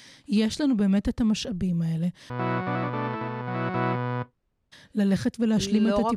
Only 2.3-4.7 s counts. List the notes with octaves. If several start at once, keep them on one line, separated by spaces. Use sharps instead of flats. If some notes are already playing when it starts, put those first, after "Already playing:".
Already playing: B2
F#3 E4
B2 D4
E4
D4
A3 D4
E4
B2
F#3
E4
B2 E4